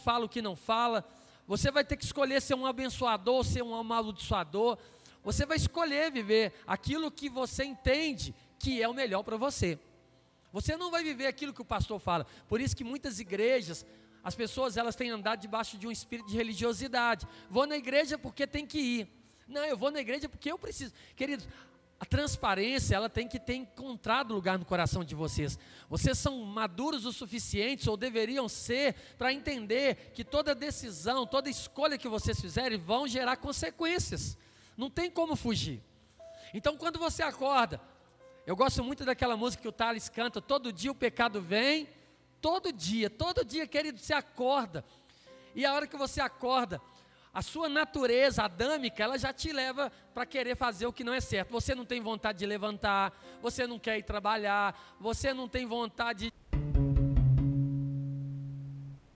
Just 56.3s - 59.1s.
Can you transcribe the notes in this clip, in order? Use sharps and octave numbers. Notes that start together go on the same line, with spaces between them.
D3
C#3
C#3
C3
C#3